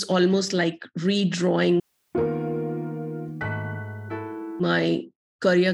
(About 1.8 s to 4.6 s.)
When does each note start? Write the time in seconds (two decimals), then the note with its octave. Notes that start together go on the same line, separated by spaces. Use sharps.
2.15 D#3 A#3 B3 F4 A#4
3.41 G#2 A3 F#4 F#6 B6
4.10 E4 F#4 A4